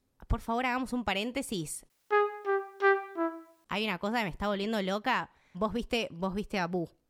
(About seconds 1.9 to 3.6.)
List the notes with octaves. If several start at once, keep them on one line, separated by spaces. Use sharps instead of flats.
G#4
G4
G4
E4